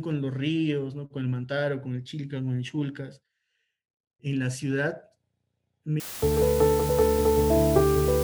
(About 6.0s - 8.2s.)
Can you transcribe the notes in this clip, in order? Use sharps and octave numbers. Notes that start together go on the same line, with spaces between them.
D2 A4
A4
D3 B4
D3 A4
D3 A4
B4
D2 A4
D2
A4
D2
E4
D3
D2 G4
D2
B4